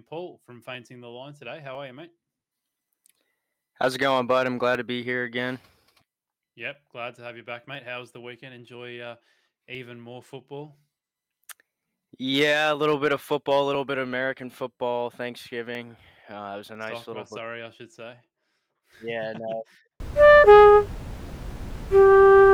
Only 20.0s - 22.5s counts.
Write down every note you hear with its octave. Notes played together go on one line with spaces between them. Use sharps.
D5
G#4
G4